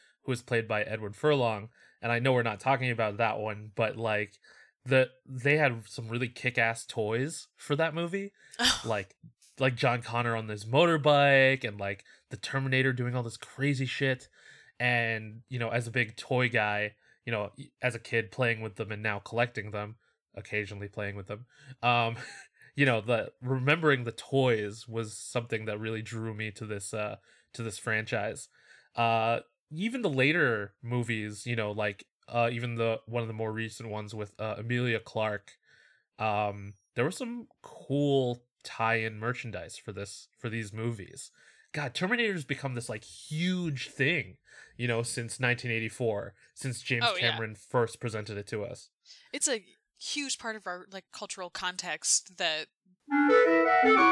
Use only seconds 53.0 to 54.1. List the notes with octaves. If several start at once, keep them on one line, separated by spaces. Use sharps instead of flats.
C#4 D4
A4 B4
E4 A#4 B4 E5
A#4 E5 F#5
C4 A4
E4 G4 C#5 F#5 C#6 D6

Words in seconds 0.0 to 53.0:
who was played by Edward Furlong and I know we're not talking about that one but like the they had some really kick-ass toys for that movie. Like like John Connor on this motorbike and like the Terminator doing all this crazy shit. And you know as a big toy guy you know as a kid playing with them and now collecting them occasionally playing with them um you know the remembering the toys was something that really drew me to this uh to this franchise. Uh even the later movies you know like uh even the one of the more recent ones with uh, Emilia Clarke um there was some cool tie-in merchandise for this for these movies god terminator's become this like huge thing you know since 1984 since james Oh, yeah. cameron first presented it to us it's a huge part of our like cultural context that